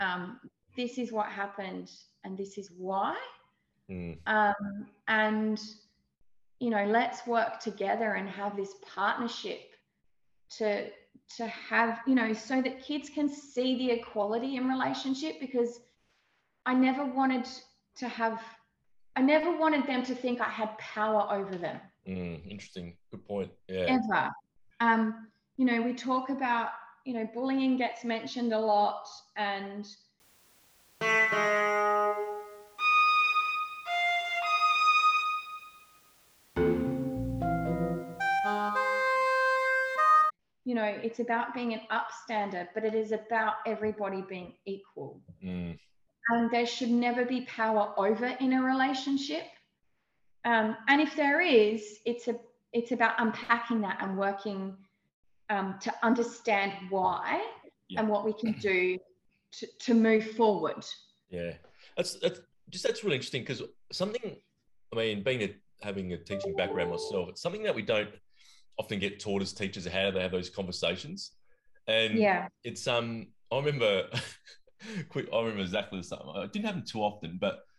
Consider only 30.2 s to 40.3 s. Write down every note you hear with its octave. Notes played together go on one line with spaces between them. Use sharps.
A3
G#3
D#6
F5
D#6
D#2 E3 A#3 C4 F4 A4
C#3
A#1
E3 F5
F3 B4 D#5
G5
G#3
C5
D#5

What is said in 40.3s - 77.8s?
you know, it's about being an upstander, but it is about everybody being equal. Mm. And there should never be power over in a relationship. Um, and if there is, it's a it's about unpacking that and working um, to understand why Yeah. and what we can do to, to move forward. Yeah, that's that's just that's really interesting because something. I mean, being a having a teaching background myself, it's something that we don't often get taught as teachers how they have those conversations, and Yeah. it's um. I remember, quick. I remember exactly the same. It didn't happen too often, but